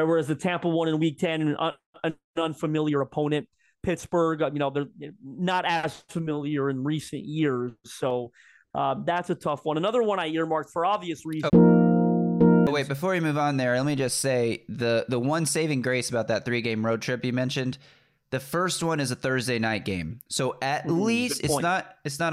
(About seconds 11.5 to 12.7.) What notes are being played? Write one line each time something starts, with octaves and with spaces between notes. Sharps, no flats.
F3 A#3 D#4 A#4
F3 A#3 D#4 A#4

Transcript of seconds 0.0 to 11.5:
Whereas the Tampa one in week 10, an, un- an unfamiliar opponent. Pittsburgh, uh, you know, they're not as familiar in recent years. So uh, that's a tough one. Another one I earmarked for obvious reasons.